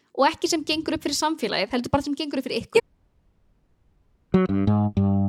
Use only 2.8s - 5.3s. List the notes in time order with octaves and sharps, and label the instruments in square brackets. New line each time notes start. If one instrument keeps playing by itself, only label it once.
[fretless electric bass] F#3
G2
G#2
G2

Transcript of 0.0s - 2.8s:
og ekki sem gengur upp fyrir samfélagið heldur bara sem gengur upp fyrir ykkur.